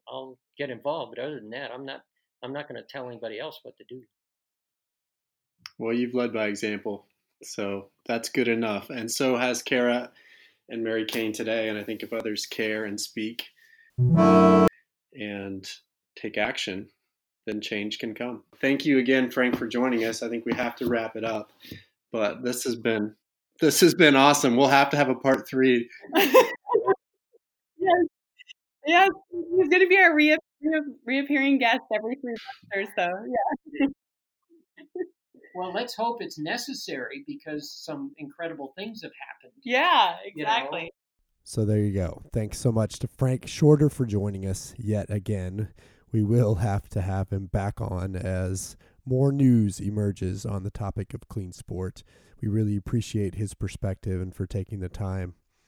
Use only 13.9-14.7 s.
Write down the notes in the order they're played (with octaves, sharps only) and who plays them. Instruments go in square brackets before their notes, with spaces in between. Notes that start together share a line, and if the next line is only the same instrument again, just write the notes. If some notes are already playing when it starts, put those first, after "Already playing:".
[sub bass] B2
E3
[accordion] F#2 D3 A3 E4 [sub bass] F#3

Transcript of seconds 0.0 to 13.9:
I'll get involved. But other than that, I'm not I'm not going to tell anybody else what to do. Well, you've led by example, so that's good enough. And so has Kara and Mary Cain today. And I think if others care and speak